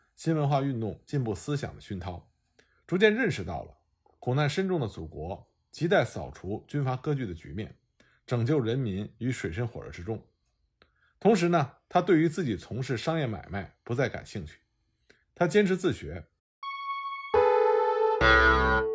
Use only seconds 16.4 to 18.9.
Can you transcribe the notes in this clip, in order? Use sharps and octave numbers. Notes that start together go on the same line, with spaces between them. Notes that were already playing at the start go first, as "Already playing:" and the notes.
C#6
G#4 A4 B4
C2 A2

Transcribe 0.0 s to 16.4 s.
新文化运动进步思想的熏陶，逐渐认识到了苦难深重的祖国亟待扫除军阀割据的局面，拯救人民于水深火热之中。同时呢，他对于自己从事商业买卖不再感兴趣，他坚持自学。